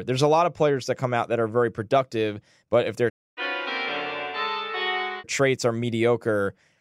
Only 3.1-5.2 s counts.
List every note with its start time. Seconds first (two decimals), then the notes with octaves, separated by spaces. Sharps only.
3.38 C#4 D#4 F4 F#4 B4 C5
3.66 A#3 C4 D4 G4 A4 A#4
3.87 F#2 D3
4.34 G#3 A4
4.73 G#3 F#4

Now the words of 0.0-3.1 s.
There's a lot of players that come out that are very productive, but if their